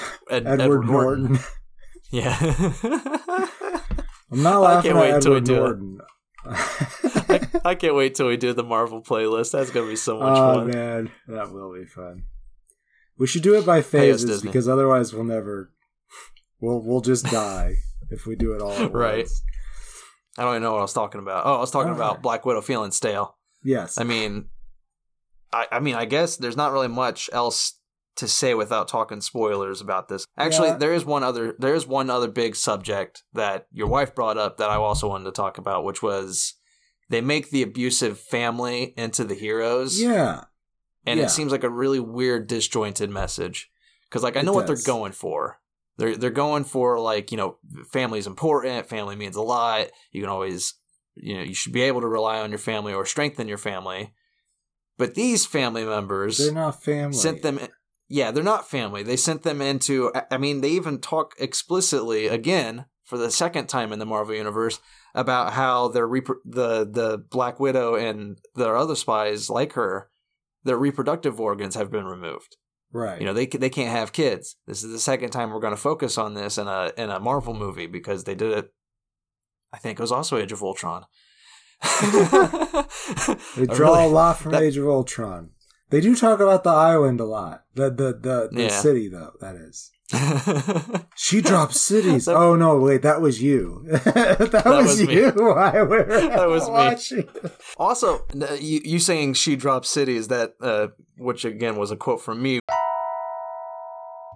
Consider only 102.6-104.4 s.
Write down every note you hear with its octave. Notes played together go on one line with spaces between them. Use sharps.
E5 F#5 A#5 B5